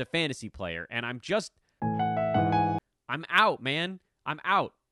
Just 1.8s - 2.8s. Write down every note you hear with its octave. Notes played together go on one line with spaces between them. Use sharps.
A2 E3 G#5
F#5
E5
G#2 E3 F#5
G#5